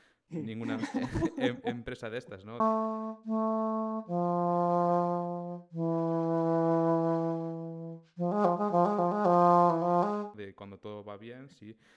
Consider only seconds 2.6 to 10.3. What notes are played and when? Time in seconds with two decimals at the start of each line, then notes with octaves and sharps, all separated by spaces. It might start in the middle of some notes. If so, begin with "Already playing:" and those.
Already playing: A3
3.25 A3
4.07 F3
5.72 E3
8.17 F3
8.32 G#3
8.45 F3
8.58 G#3
8.72 F3
8.85 G#3
8.98 F3
9.12 G#3
9.25 F3
9.70 E3
9.82 F3
10.03 G#3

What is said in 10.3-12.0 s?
De cuando todo va bien, sí.